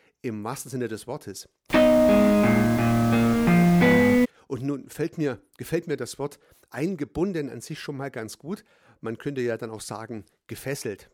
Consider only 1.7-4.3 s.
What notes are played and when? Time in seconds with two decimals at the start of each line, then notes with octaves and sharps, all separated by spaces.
1.74 B3 D#4 D#5
2.09 G#3
2.43 A#2
2.79 A#2
3.13 A#3
3.47 F3
3.81 G#2 B3 B4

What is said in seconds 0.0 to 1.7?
im wahrsten Sinne des Wortes.